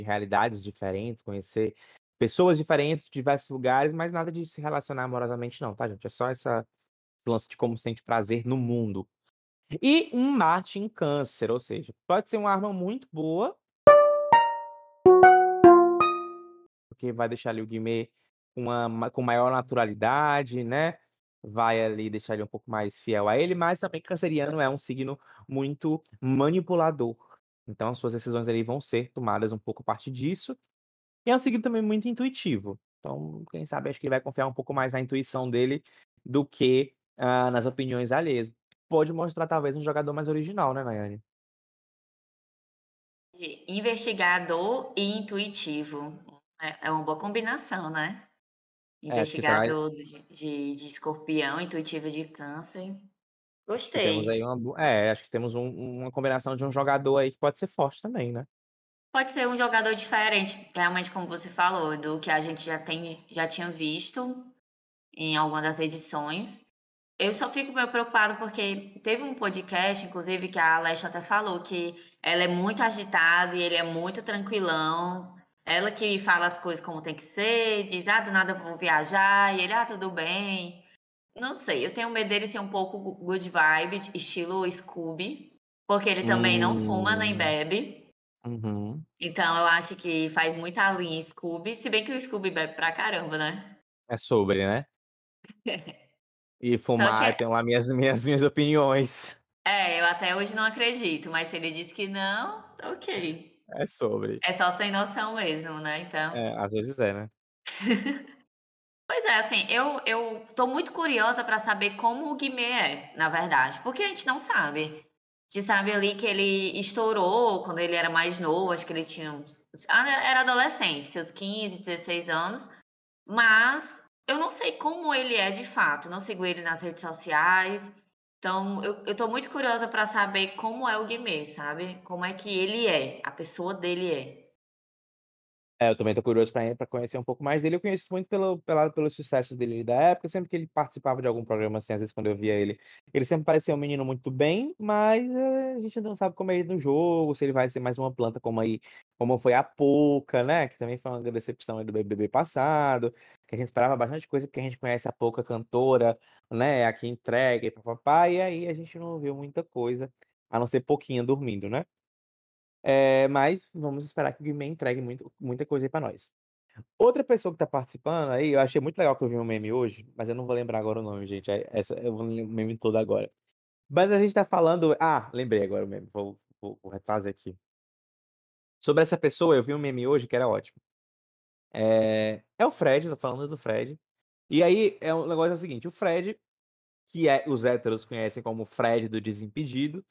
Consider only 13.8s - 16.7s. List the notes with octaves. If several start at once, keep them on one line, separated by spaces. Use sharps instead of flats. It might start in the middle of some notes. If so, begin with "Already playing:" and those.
D5
A#5
F#4
F#5
F4
D#6